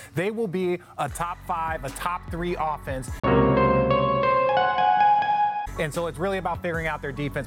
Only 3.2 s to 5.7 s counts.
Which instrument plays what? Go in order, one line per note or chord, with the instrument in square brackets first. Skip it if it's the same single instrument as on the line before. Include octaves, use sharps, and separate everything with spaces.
[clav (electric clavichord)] C#2 C3 F#3 A#3 C#5
C5
C#5
C5
G#5
F#5
G#5
G#5
G#5